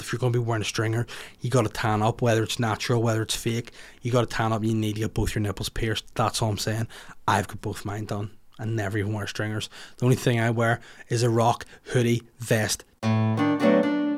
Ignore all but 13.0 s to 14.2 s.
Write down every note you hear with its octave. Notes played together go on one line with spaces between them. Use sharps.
A2
D#3 D4
F#3 A3 B3 C4 D4 F#4
D4